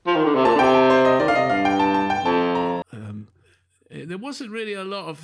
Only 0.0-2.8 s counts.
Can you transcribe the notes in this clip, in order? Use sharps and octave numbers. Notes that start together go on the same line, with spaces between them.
F3
D#3
D3
C3
A#2 A5
D3
C3 G5
A5
C5
D#5
D#3 D5
D3 F5
C3 D#5
G2 F5
G5
A5
A5
G5
F2 A5
A#5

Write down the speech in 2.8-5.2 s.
Um, there wasn't really a lot of.